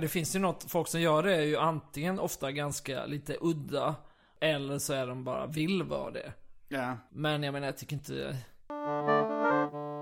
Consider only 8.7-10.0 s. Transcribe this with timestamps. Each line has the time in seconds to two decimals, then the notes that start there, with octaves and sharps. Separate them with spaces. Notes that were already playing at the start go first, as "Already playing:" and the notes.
Already playing: D4
8.86 D3
9.07 A3 D5
9.29 D4
9.43 A#4
9.50 D3 C5
9.72 D3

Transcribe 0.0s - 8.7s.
Det finns ju något, folk som gör det är ju antingen ofta ganska lite udda. Eller så är de bara vill vara det. Ja. Men jag menar jag tycker inte